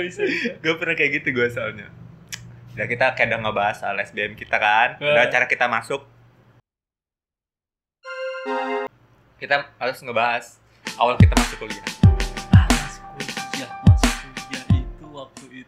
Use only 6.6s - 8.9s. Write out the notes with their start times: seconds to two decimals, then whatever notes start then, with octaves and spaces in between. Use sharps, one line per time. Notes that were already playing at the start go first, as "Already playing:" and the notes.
8.03 C5 F6
8.45 C4 G#4 C5 F5 A#5